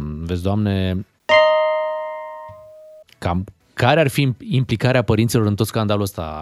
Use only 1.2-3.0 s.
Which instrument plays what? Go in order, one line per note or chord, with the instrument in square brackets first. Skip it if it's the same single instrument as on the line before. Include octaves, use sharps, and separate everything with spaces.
[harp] D#5 [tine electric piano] A#5 C6 C7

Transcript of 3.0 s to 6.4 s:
cam care ar fi implicarea părinților în tot scandalul ăsta?